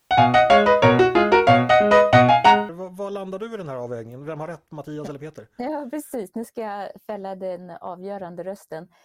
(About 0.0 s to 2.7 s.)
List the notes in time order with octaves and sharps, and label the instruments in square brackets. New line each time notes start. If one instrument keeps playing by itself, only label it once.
[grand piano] F#5
B2 F5 G#5
D#5 F#5
G#3 C#5 F5
B4 D#5
B2 A#4 C#5
F#4
G#3 F4 G#4
F#4 A#4
B2 C#5 F5
D#5 F#5
G#3
B4 D#5
B2 D#5 F#5
F5 G#5
G#3 F#5 A#5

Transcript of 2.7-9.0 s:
Var, var, landar du i den här avvägningen? Vem har rätt, Mattias eller Peter? Ja, precis. Nu ska jag fälla den avgörande rösten.